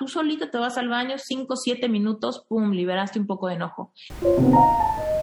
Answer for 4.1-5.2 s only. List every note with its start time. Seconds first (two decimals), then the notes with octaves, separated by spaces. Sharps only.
4.22 F4 C#5
4.37 C3 D#3 B3
4.53 F5 A#5
4.80 A5
4.97 D#5